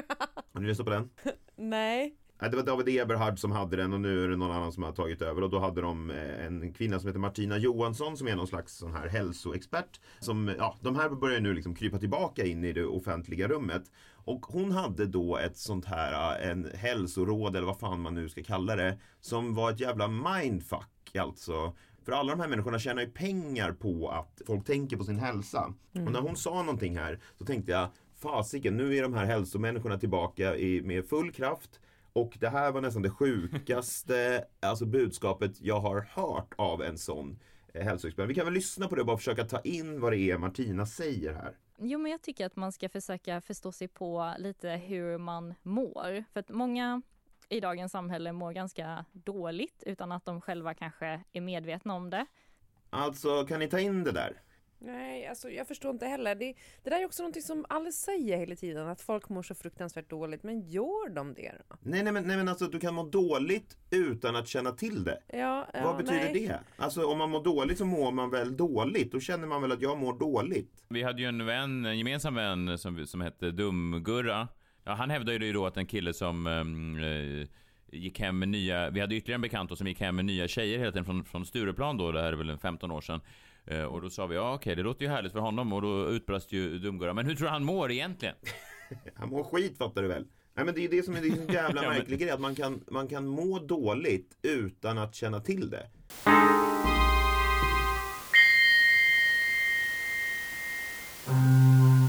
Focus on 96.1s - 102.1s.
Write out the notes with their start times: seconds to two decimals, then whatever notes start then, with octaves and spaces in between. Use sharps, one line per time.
96.27 G#3 D4 D#4 G4 A4
96.84 A#1 C6 D#6
98.34 A#6 C7 G7
101.26 C3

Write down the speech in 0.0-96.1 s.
Har ni lyssnat på den? Nej. Nej, det var David Eberhard som hade den och nu är det någon annan som har tagit över och då hade de eh, en kvinna som heter Martina Johansson som är någon slags sån här hälsoexpert. Som, ja, de här börjar nu liksom krypa tillbaka in i det offentliga rummet. Och hon hade då ett sånt här, eh, en hälsoråd eller vad fan man nu ska kalla det. Som var ett jävla mindfuck alltså. För alla de här människorna tjänar ju pengar på att folk tänker på sin hälsa. Och när hon sa någonting här så tänkte jag, fasiken nu är de här hälsomänniskorna tillbaka i, med full kraft. Och det här var nästan det sjukaste alltså budskapet jag har hört av en sån eh, hälsoexpert. Vi kan väl lyssna på det och bara försöka ta in vad det är Martina säger här. Jo, men jag tycker att man ska försöka förstå sig på lite hur man mår. För att många i dagens samhälle mår ganska dåligt utan att de själva kanske är medvetna om det. Alltså, kan ni ta in det där? Nej, alltså jag förstår inte heller. Det, det där är också någonting som alla säger hela tiden, att folk mår så fruktansvärt dåligt. Men gör de det då? Nej, nej, men, nej, men alltså du kan må dåligt utan att känna till det. Ja, ja, Vad betyder nej. det? Alltså om man mår dåligt så mår man väl dåligt? Då känner man väl att jag mår dåligt? Vi hade ju en vän, en gemensam vän som, som hette Dumgurra. Ja, han hävdade ju då att en kille som eh, gick hem med nya, vi hade ytterligare en bekant då, som gick hem med nya tjejer hela tiden från, från Stureplan då, det här är väl en 15 år sedan. Eh, och då sa vi, ja okej, det låter ju härligt för honom och då utbrast ju Dumgurra, men hur tror du han mår egentligen? Han mår skit fattar du väl? Nej men det är ju det som är en jävla märklig grej, att man kan, man kan må dåligt utan att känna till det.